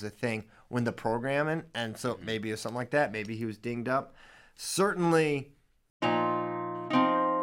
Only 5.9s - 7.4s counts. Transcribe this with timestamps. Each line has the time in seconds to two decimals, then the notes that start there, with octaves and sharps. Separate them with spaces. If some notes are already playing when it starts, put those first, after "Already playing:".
6.02 A#2 F3 D#4 A#5
6.90 F3 C4 D#4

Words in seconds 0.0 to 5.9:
a thing when the programming, and so mm-hmm. maybe it was something like that. Maybe he was dinged up. Certainly,